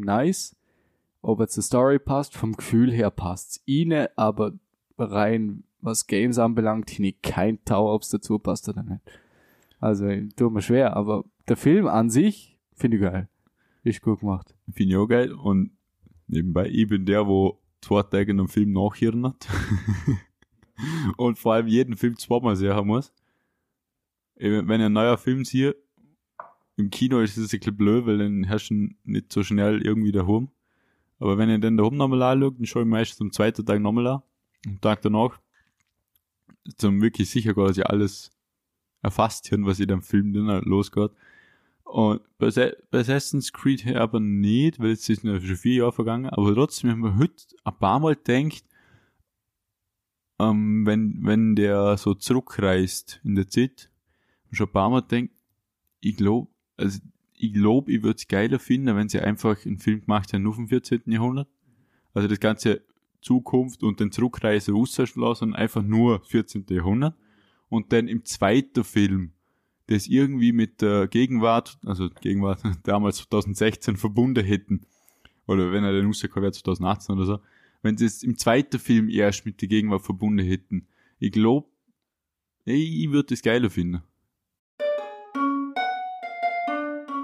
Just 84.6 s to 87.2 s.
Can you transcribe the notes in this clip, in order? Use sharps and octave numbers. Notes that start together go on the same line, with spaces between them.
D5
G#4
C#4
F#5
F5
F5
D4
C#4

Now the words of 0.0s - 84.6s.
nice. Ob jetzt die Story passt, vom Gefühl her passt's ihnen, aber rein, was Games anbelangt, ich kein Tau, ob's dazu passt oder nicht. Also, tut mir schwer, aber der Film an sich finde ich geil. Ist gut gemacht. Finde ich auch geil. Und nebenbei, ich bin der, wo zwei Tage in einem Film nachhören hat. und vor allem jeden Film zweimal sehen muss. Wenn ich ein neuer Film sehe, im Kino ist es ein bisschen blöd, weil dann hast du nicht so schnell irgendwie daheim. Aber wenn ich dann daheim nochmal anschaue, dann schaue ich meistens am zweiten Tag nochmal an. Am Tag danach, zum wirklich sicher gehen, dass ich alles erfasst habe, was in dem Film dann losgeht. Und bei, Sa- bei Assassin's Creed her aber nicht, weil es ist schon vier Jahre vergangen, aber trotzdem haben wir heute ein paar Mal denkt, ähm, wenn, wenn der so zurückreist in der Zeit, schon ein paar Mal denkt, ich glaube, also ich glaube, ich würde es geiler finden, wenn sie einfach einen Film gemacht hätten nur vom 14. Jahrhundert. Also das ganze Zukunft und den Zurückreise rauslassen einfach nur 14. Jahrhundert. Und dann im zweiten Film das irgendwie mit der Gegenwart, also Gegenwart damals 2016 verbunden hätten, oder wenn er den rausgekommen wäre 2018 oder so, wenn sie es im zweiten Film erst mit der Gegenwart verbunden hätten, ich glaube, ich würde es geiler finden.